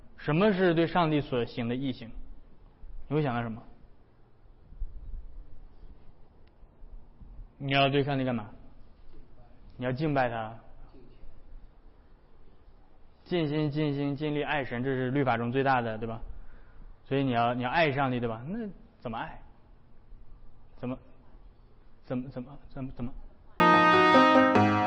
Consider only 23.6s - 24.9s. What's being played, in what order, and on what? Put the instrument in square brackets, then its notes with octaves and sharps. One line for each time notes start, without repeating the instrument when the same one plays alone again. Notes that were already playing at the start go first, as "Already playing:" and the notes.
Already playing: [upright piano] F3 A#3 [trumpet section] D#4
[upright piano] F3
F#4
C4
C4
G#2